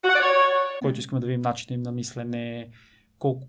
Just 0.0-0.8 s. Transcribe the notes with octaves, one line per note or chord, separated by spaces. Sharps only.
F#4
F#5
D5
C#5